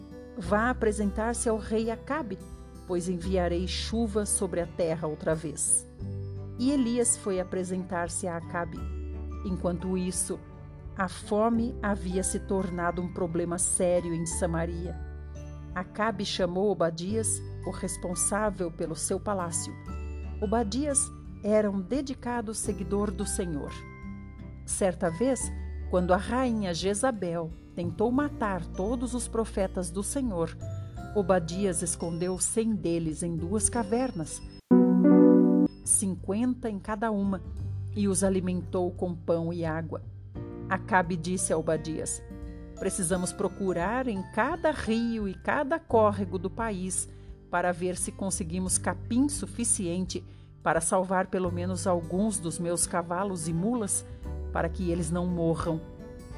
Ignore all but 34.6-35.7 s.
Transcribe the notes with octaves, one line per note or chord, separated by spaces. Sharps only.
F#3 B3
D4
F#3 B3